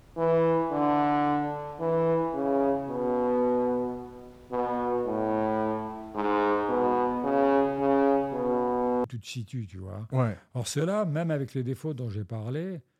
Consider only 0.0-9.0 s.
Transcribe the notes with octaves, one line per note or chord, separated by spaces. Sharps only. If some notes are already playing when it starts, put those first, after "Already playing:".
E3
D3
E3
C#3
B2
B2
A2
G#2
B2
C#3
C#3
B2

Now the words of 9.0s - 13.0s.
tu te situes, tu vois. Ouais. Or ceux-là, même avec les défauts dont j'ai parlé,